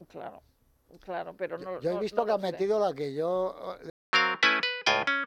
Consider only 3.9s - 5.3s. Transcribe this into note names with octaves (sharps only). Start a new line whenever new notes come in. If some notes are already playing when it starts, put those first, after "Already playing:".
F#3 C4 A#4 F5
A3 C#4 E4 B4 G#5
B4
C#2 A2 F4 G5 G#5
C#4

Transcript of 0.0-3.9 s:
claro, claro, pero no Yo he visto que sé. metido la que yo